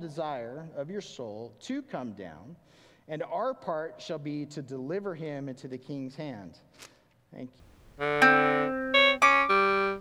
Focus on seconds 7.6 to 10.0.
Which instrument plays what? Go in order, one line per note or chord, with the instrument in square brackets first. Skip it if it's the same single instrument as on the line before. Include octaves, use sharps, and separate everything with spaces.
[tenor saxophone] D3
[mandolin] C4
[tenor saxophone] C#5
[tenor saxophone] C#4 [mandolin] D6
[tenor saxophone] G3